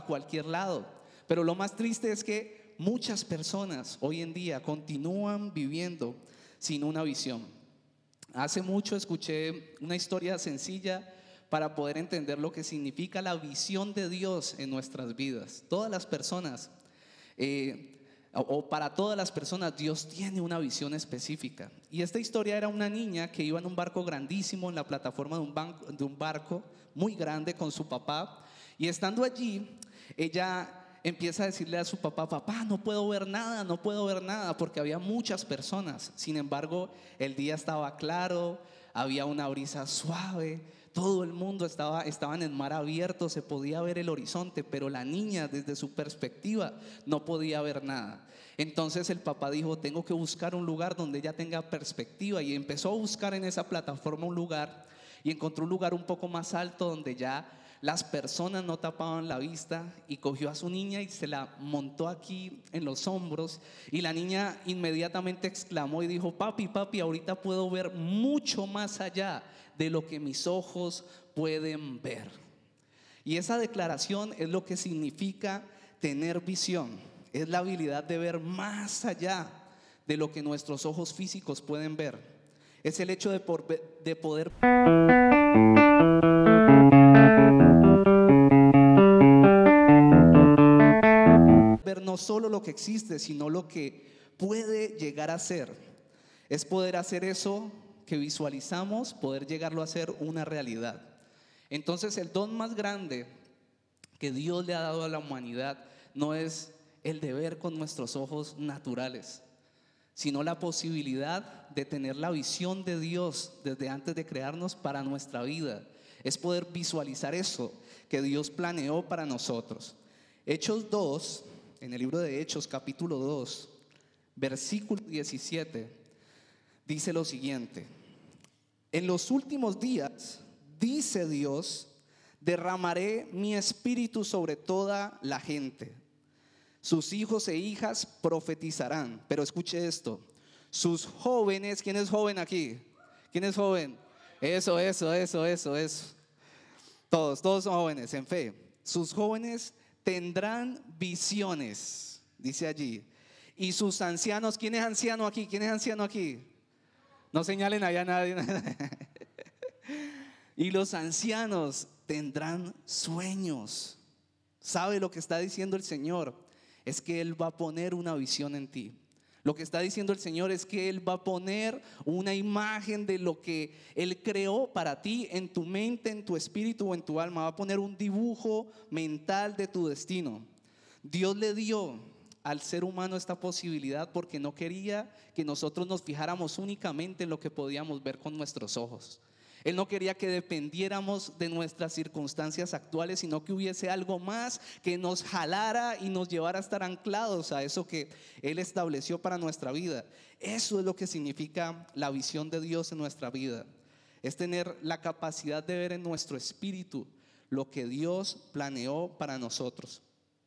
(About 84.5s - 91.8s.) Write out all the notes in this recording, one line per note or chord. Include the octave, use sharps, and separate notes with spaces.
B3
E3
B3
D4
A2
D4
E3
E3
A3
C#3
C#3
A3
C#3
E2
G3
G3
C#3
C#3
C#3
G3
C#3
G3
D4
D3
E2
D3
D3
A3
A3
E2
A2